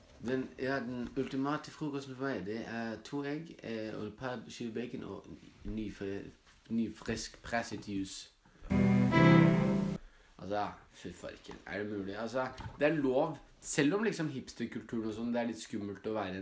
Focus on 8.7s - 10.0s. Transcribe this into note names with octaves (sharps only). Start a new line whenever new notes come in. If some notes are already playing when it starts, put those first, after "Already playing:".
Already playing: E2 B2 G3
D2 C3 E3 G3 E4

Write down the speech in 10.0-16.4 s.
Altså, fy farken. Er det mulig? Altså, det er lov, selv om liksom hipsterkulturen og sånn, det er litt skummelt å være